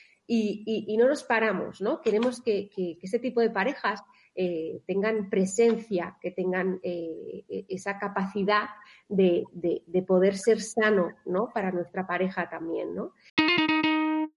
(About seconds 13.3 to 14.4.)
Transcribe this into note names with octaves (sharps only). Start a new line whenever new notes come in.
D#4
F4
D#4
D#4
D#4